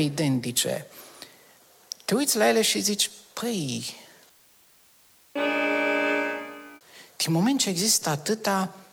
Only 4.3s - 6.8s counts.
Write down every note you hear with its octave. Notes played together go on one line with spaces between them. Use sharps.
A#2 C#3 G#3 D4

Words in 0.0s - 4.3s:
identice. Te uiți la ele și zici, păi,